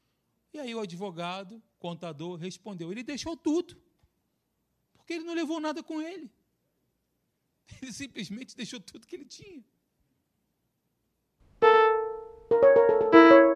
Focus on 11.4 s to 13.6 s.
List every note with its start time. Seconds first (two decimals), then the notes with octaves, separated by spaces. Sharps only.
11.62 A4 A#4
12.51 A#4
12.63 C#5
12.76 A#4
12.89 A4
13.01 A4
13.13 E4 A#4
13.31 C#5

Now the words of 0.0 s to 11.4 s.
E aí o advogado, contador, respondeu: ele deixou tudo, porque ele não levou nada com ele. Ele simplesmente deixou tudo que ele tinha.